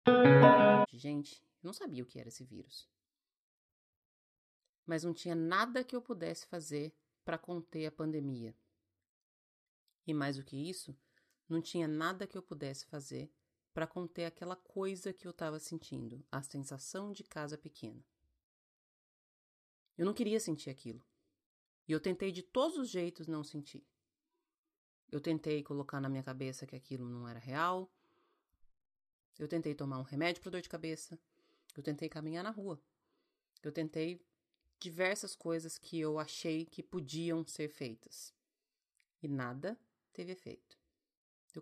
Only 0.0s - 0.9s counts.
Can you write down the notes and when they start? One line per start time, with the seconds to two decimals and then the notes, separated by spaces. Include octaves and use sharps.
0.07 B3 B4
0.25 C#3 C#4
0.42 B3 D#5 F#5 B5
0.60 G#3